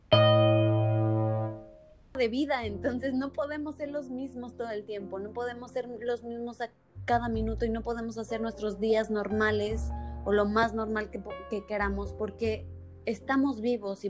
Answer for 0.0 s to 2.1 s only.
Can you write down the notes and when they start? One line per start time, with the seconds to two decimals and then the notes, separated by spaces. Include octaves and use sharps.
0.13 A2 D#5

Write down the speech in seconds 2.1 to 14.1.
de vida, entonces no podemos ser los mismos todo el tiempo, no podemos ser los mismos cada minuto y no podemos hacer nuestros días normales o lo más normal que, que queramos porque estamos vivos y